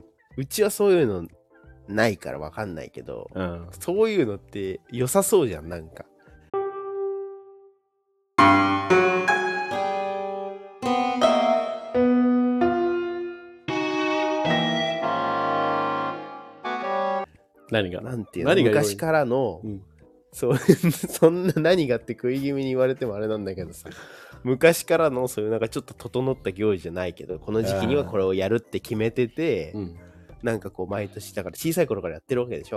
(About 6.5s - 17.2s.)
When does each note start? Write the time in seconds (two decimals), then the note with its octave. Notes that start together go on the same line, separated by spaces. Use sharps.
6.54 G4
8.38 G2
8.90 F#3
9.28 G#5
9.71 G3 G#4 G5
10.82 B3 C4
11.21 A#3 F#4 G#4 D#5 E5
11.94 B3
12.61 F4
13.70 D#4 F#4 G#5
14.46 E3 A#3 E5 G5 A#6
15.01 G#2 D#3 A#3 C#4 F4
16.64 A3 B3 F#4 F#5 G#5 D6
16.83 G3 G4 C#5